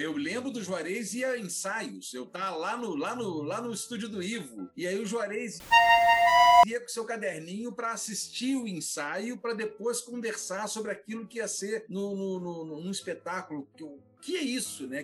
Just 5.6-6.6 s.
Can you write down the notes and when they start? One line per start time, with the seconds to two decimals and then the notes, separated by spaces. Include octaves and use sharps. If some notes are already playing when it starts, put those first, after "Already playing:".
5.72 F5 A#5
5.89 A#5
6.07 A#5
6.26 B5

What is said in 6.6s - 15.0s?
ia com seu caderninho para assistir o ensaio para depois conversar sobre aquilo que ia ser no, no, no, num espetáculo que o que é isso, né?